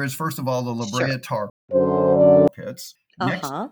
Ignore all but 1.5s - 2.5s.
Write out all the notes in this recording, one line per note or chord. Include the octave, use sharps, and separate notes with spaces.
F#2 D3 C5
D5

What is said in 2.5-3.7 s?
Pits. Next, uh-huh.